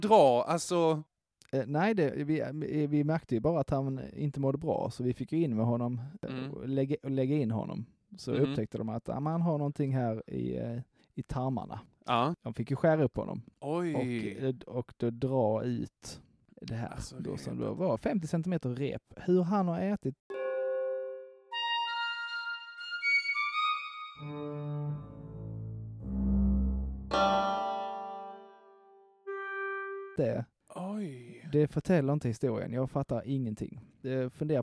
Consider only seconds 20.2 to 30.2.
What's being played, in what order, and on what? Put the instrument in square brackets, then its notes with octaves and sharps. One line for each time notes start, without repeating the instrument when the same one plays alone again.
[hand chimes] G4 C5
[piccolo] A#5
F6
F6
C#7
D6
D#6
[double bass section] D3
A1
G1 C2
[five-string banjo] G3 A3
[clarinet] G4